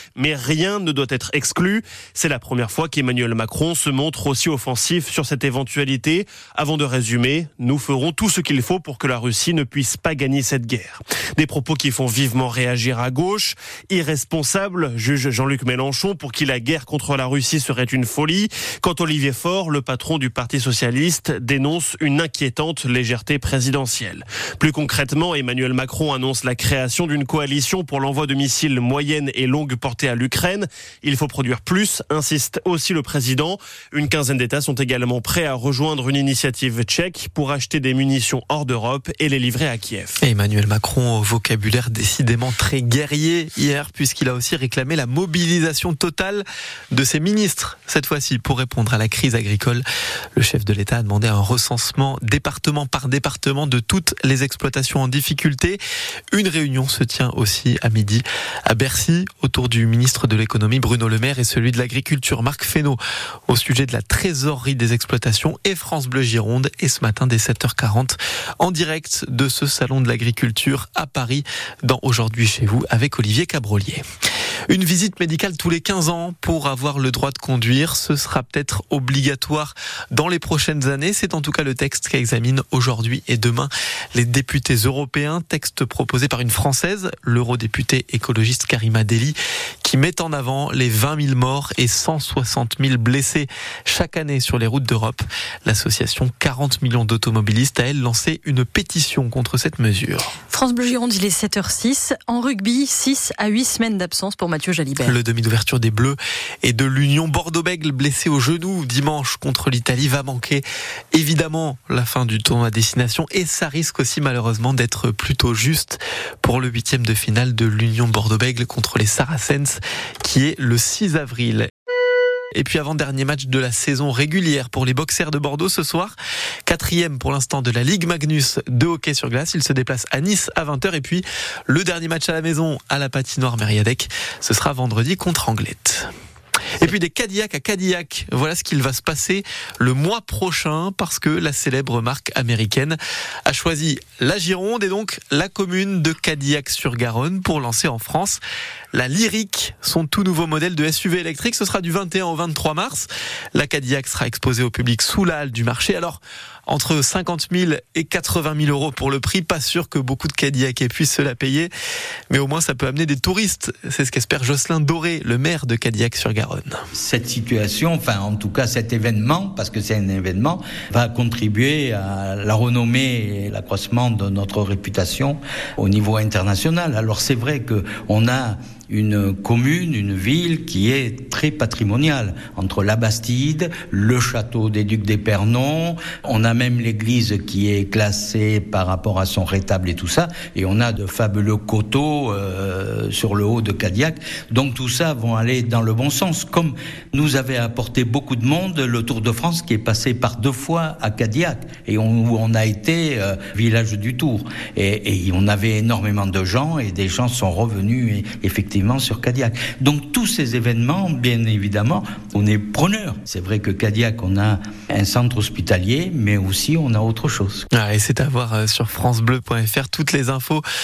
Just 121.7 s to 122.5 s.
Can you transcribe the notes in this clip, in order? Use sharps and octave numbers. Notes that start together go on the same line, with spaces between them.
B4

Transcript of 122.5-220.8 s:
Et puis avant-dernier match de la saison régulière pour les boxers de Bordeaux ce soir. Quatrième pour l'instant de la Ligue Magnus de hockey sur glace. Il se déplace à Nice à 20h et puis le dernier match à la maison à la patinoire Mériadec. Ce sera vendredi contre Anglette. Et puis des Cadillacs à Cadillac. Voilà ce qu'il va se passer le mois prochain parce que la célèbre marque américaine a choisi la Gironde et donc la commune de Cadillac-sur-Garonne pour lancer en France la Lyrique, son tout nouveau modèle de SUV électrique. Ce sera du 21 au 23 mars. La Cadillac sera exposée au public sous la halle du marché. Alors, entre 50 000 et 80 000 euros pour le prix. Pas sûr que beaucoup de Cadillac puissent se la payer, mais au moins ça peut amener des touristes. C'est ce qu'espère Jocelyn Doré, le maire de Cadillac-sur-Garonne. Cette situation, enfin en tout cas cet événement, parce que c'est un événement, va contribuer à la renommée et l'accroissement de notre réputation au niveau international. Alors c'est vrai que on a une commune, une ville qui est très patrimoniale, entre la Bastide, le château des Ducs d'Épernon, on a même l'église qui est classée par rapport à son rétable et tout ça, et on a de fabuleux coteaux euh, sur le haut de Cadillac. Donc tout ça vont aller dans le bon sens, comme nous avait apporté beaucoup de monde le Tour de France qui est passé par deux fois à Cadillac, et où on a été euh, village du Tour. Et, et on avait énormément de gens, et des gens sont revenus effectivement sur Cadillac. Donc tous ces événements, bien évidemment, on est preneur. C'est vrai que Cadillac, on a un centre hospitalier, mais aussi on a autre chose. Ah, et c'est à voir euh, sur francebleu.fr toutes les infos